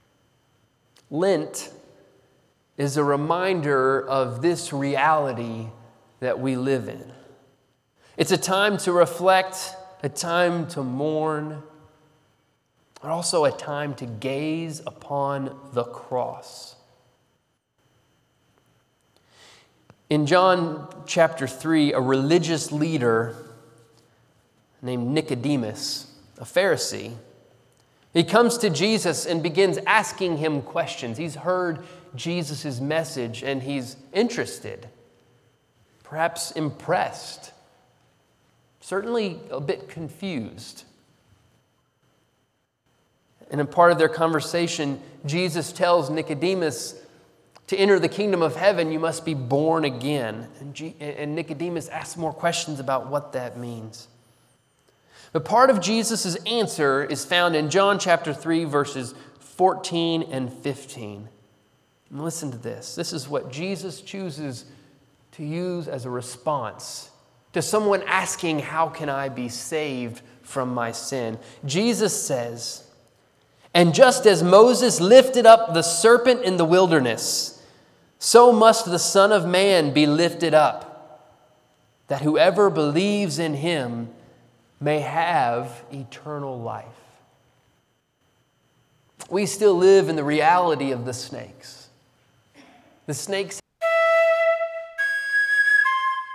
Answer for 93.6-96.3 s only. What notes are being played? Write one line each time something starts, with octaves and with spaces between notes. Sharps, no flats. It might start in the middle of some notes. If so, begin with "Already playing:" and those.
E5
G#6
C6